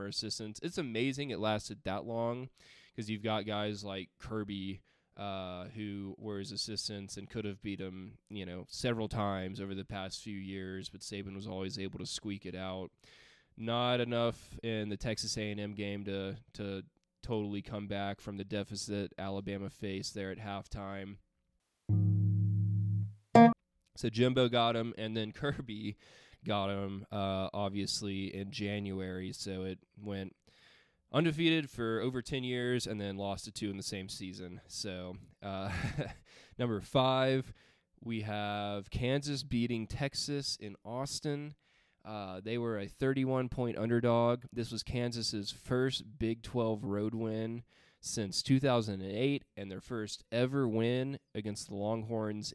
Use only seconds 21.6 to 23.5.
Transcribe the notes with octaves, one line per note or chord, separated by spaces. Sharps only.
G#2 F3
D#3 F3 A#3